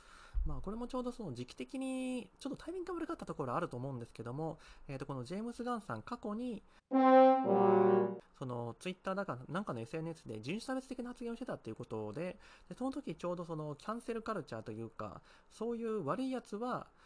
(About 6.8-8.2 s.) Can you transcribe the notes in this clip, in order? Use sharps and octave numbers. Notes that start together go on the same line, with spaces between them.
C4
A#2 F#3 G3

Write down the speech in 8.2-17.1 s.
そのツイッターだかなんかの SNS で人種差別的な発言をしてたっていうことで、でその時ちょうどそのキャンセルカルチャーというか、そういう悪いやつは